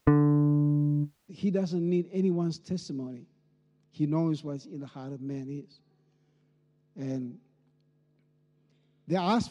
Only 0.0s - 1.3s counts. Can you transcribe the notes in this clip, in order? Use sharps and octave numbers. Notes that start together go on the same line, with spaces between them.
D3